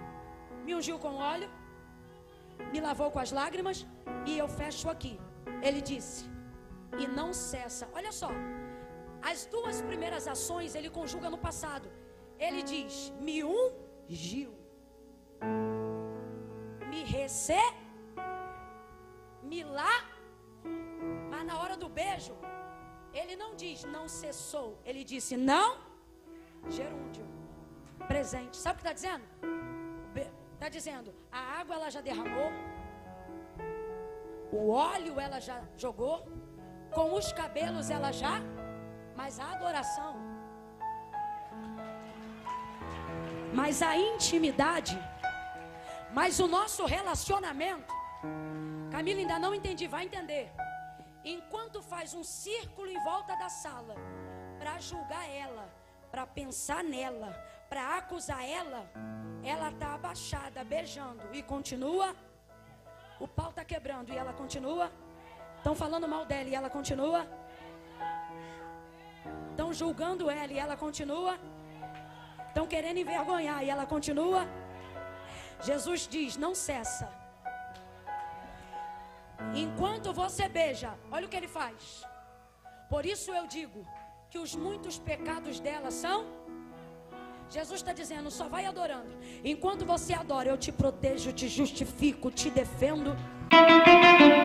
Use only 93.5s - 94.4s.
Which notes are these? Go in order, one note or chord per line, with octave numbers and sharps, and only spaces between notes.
E4
E4
F4
F4
D4